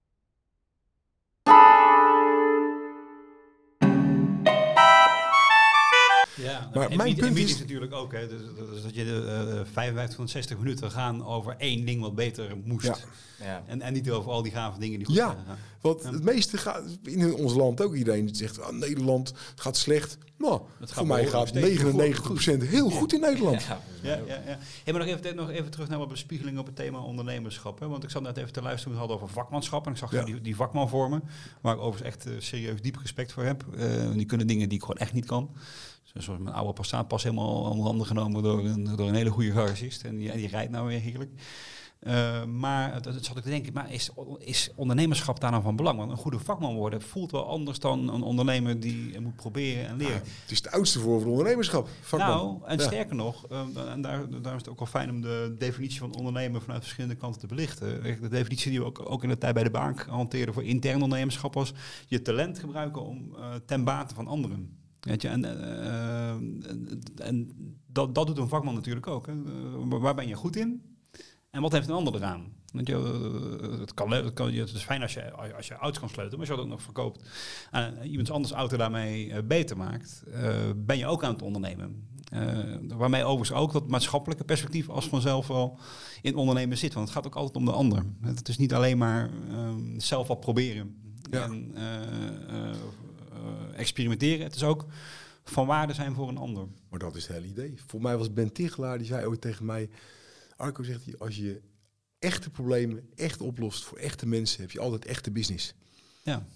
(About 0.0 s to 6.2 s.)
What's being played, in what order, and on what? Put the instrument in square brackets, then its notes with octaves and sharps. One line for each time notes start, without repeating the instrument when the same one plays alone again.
[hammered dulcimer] D4 G#4 A4 B5
[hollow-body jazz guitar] D#2 C#3 G3
D#5 F#5 C6
[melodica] E5 G5 B5 [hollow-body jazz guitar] A#5
[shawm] C#6
A5
D6
B4
G5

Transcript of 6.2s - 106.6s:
Ja, Maar en mijn meet- punt is- natuurlijk ook, hè, dus, dus dat je de eh 55 van de 60 minuten gaan over één ding wat beter moest. Ja. Ja. En, en niet over al die gave dingen die goed Ja, zijn. want het meeste gaat in ons land ook iedereen zegt, ah, Nederland gaat slecht. Nou, voor mij gaat steeds 99% heel goed in Nederland. Ja. Ja, ja, ja. Hey, maar nog even, nog even terug naar wat bespiegeling op het thema ondernemerschap. Hè? Want ik zat net even te luisteren, we hadden over vakmanschap. En ik zag die, die vakmanvormen, waar ik overigens echt eh, serieus diep respect voor heb. Eh, die kunnen dingen die ik gewoon echt niet kan. Zoals mijn oude Passat pas helemaal onder handen genomen door een, door een hele goede garagist. En die, en die rijdt nou weer heerlijk. Eh, maar het, het zat ik te denken, maar is, is ondernemerschap daar nou van belang? Want een goede vakman worden voelt wel anders dan een ondernemer die moet proberen en leren. Het is het oudste vorm van ondernemerschap. vakman. Nou, en Ja. sterker nog, eh, en daar, daar is het ook wel fijn om de definitie van ondernemer vanuit verschillende kanten te belichten. Echt, De definitie die we ook, ook in de tijd bij de bank hanteerden voor intern ondernemerschap was je talent gebruiken om eh, ten bate van anderen. Weet je, en eh, en, en dat, dat doet een vakman natuurlijk ook. Hè. Eh, Waar ben je goed in? En wat heeft een ander eraan? Weet je, eh, het, kan, het, kan, het is fijn als je, als je auto's kan sleutelen, maar als je dat ook nog verkoopt en iemand anders auto daarmee eh, beter maakt, eh, ben je ook aan het ondernemen. Eh, waarmee overigens ook dat maatschappelijke perspectief als vanzelf wel in ondernemen zit. Want het gaat ook altijd om de ander. Het is niet alleen maar ehm, zelf wat proberen Ja. en eh, eh, eh, experimenteren. Het is ook van waarde zijn voor een ander. Maar dat is het hele idee. Voor mij was Ben Tichelaar, die zei ooit tegen mij... Arco zegt hij, als je echte problemen echt oplost voor echte mensen... heb je altijd echte business. Ja.